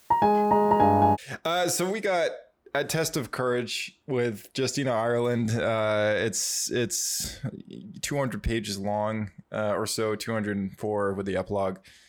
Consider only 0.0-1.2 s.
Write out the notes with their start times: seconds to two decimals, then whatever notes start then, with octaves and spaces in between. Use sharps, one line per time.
0.10 A#5
0.22 G#3 G#5
0.51 G#3 A#5
0.71 A#5
0.80 G2 G#5
1.02 G#5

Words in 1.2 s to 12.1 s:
Uh, so we got a test of courage with Justina Ireland. Uh, it's it's 200 pages long uh, or so, 204 with the epilogue.